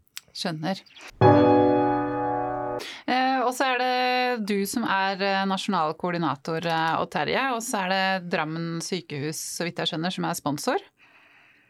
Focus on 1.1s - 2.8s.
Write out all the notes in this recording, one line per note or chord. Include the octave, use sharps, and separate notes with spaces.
B2 B3 D4 G#5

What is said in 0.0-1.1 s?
Skjønner.